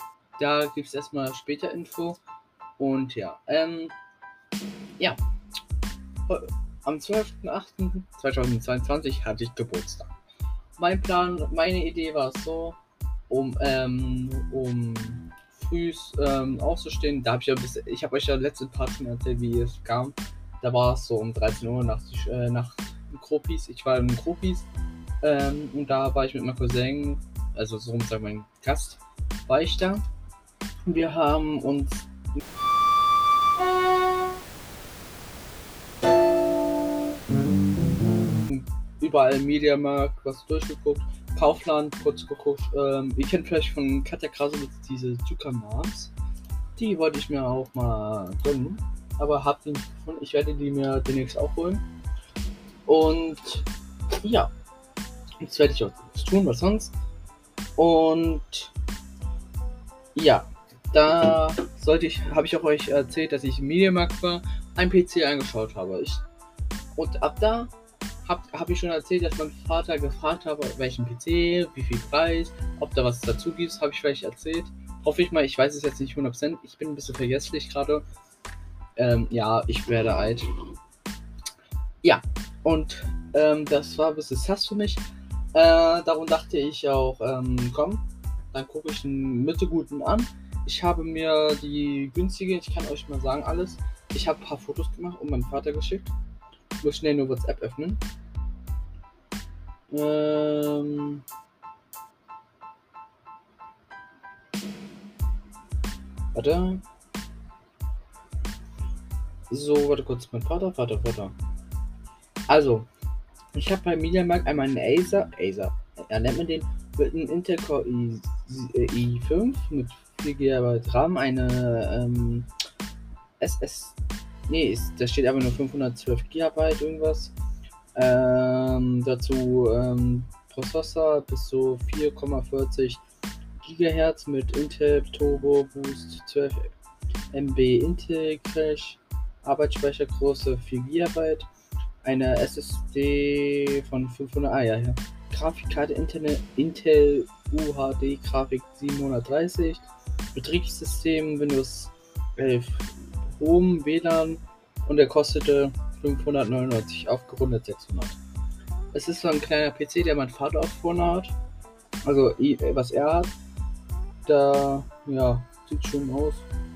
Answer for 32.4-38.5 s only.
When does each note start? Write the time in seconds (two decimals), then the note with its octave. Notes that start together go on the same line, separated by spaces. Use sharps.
32.58 D6
33.57 F#4
36.02 F3 D4 E5 A5
37.29 A2 C#3
37.45 G2 D3
37.77 C2 F#2 E3
38.00 A2 D3 F3
38.28 A2 D#3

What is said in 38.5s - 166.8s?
überall im Mediamarkt was durchgeguckt. Kaufland kurz geguckt. Ähm, ihr kennt vielleicht von Katja Krasowitz diese Zuckermars. Die wollte ich mir auch mal gönnen. Aber hab die nicht gefunden. Ich werde die mir demnächst auch holen. Und ja. Jetzt werde ich auch tun, was sonst. Und ja, da sollte ich, habe ich auch euch erzählt, dass ich im Mediamarkt war, ein PC angeschaut habe. Ich und ab da habe hab ich schon erzählt, dass mein Vater gefragt habe, welchen PC, wie viel Preis, ob da was dazu gibt, habe ich vielleicht erzählt. Hoffe ich mal, ich weiß es jetzt nicht 100%. Ich bin ein bisschen vergesslich gerade. Ähm, ja, ich werde alt. Ja, und ähm, das war ein bisschen sass für mich. Äh, darum dachte ich auch, ähm, komm, dann gucke ich einen mittelguten an. Ich habe mir die günstige, ich kann euch mal sagen, alles. Ich habe ein paar Fotos gemacht und meinem Vater geschickt muss schnell nur WhatsApp öffnen. Ähm. Warte. So, warte kurz. Mein Vater, Vater, Vater. Also, ich habe bei MediaMarkt einmal einen Acer, Acer, er nennt man den, mit einem Intel Core i, i5 mit 4 GB RAM, eine ähm, SS Nee, ist, da steht aber nur 512 GB irgendwas. Ähm, dazu ähm, Prozessor bis zu 4,40 GHz mit Intel Turbo Boost 12 MB Intel Cache, Arbeitsspeichergröße 4 GB, eine SSD von 500, ah ja, ja. Grafikkarte Intel, Intel UHD Grafik 730, Betriebssystem Windows 11 Strom, WLAN und er kostete 599, aufgerundet 600. Es ist so ein kleiner PC, der mein Vater auch vorne hat. Also, was er hat. Da, ja, sieht schön aus.